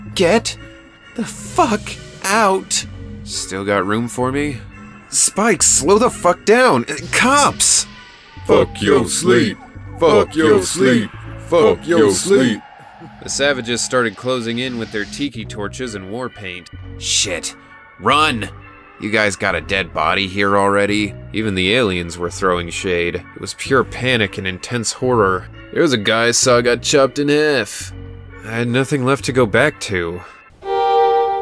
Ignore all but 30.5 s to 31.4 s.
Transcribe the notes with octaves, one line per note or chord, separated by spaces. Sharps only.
G4 A#4